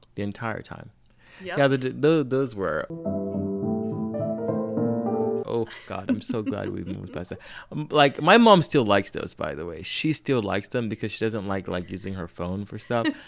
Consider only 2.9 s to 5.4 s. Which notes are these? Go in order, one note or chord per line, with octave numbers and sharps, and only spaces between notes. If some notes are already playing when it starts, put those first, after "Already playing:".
Already playing: E3
G2 E5
G2
A2
A2
D5
A2 E5
A#4
A2 C5
A#2 A#4
A3 G4
A4
G4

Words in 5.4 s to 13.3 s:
Oh God, I'm so glad we moved past that. Um, Like my mom still likes those, by the way. She still likes them because she doesn't like like using her phone for stuff.